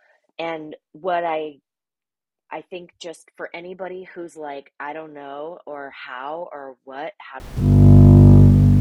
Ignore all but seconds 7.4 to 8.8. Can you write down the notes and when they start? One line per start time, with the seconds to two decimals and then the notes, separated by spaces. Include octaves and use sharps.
7.61 G1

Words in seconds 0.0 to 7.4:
And what I I think just for anybody who's like, I don't know, or how, or what, how